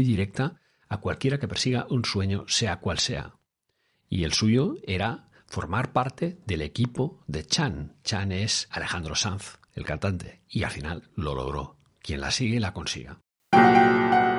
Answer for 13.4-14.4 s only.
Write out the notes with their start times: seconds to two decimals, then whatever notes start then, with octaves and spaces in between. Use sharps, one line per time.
13.53 C2 A#2 F#3 G5
13.64 F#5
13.75 G5
14.12 F#5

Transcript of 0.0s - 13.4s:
directa a cualquiera que persiga un sueño, sea cual sea. Y el suyo era formar parte del equipo de Chan. Chan es Alejandro Sanz, el cantante, y al final lo logró. Quien la sigue la consiga.